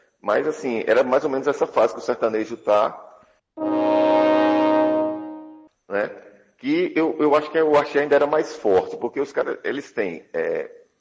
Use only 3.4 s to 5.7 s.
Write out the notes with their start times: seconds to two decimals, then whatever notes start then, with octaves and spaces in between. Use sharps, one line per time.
3.59 G#2 B2 C#4 D#4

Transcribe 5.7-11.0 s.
né? Que eu, eu acho que o axé ainda era mais forte, porque os caras, eles têm, é,